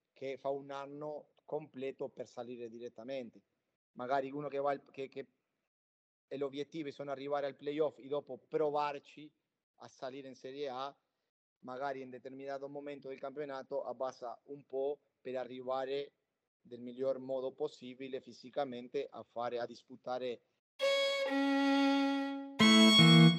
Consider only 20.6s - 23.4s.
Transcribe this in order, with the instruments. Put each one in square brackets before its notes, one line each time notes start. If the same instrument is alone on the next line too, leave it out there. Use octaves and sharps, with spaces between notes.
[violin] C#5
C#4
[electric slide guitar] A3 E4 [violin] C#6
[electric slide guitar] E3 A#3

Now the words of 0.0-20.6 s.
che fa un anno completo per salire direttamente. Magari uno che va al, che, che e l'obiettivo sono arrivare al playoff e dopo provarci a salire in Serie A, magari in determinato momento del campionato abbassa un po' per arrivare del miglior modo possibile fisicamente a fare a disputare